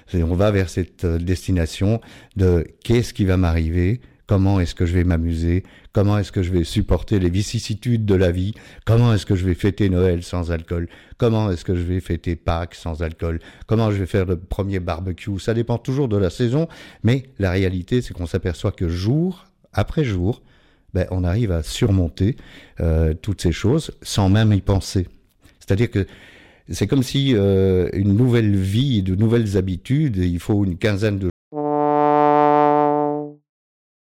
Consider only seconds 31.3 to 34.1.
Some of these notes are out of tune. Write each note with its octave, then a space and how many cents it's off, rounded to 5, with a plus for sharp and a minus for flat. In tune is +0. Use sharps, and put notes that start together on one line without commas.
D3 +10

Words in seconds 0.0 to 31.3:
Et on va vers cette destination de qu'est-ce qui va m'arriver? Comment est-ce que je vais m'amuser? Comment est-ce que je vais supporter les vicissitudes de la vie? Comment est-ce que je vais fêter Noël sans alcool? Comment est-ce que je vais fêter Pâques sans alcool? Comment je vais faire le premier barbecue? Ça dépend toujours de la saison, mais la réalité, c'est qu'on s'aperçoit que jour après jour, ben, on arrive à surmonter euh, toutes ces choses sans même y penser. C'est-à-dire que c'est comme si euh, une nouvelle vie, de nouvelles habitudes, il faut une quinzaine de